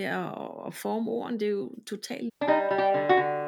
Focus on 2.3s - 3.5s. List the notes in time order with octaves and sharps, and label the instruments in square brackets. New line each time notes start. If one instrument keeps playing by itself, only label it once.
[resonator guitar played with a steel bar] D4
G3 D#4
G3
G4
D3
F#4
D3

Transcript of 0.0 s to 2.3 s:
at, at forme ordene, det er jo totalt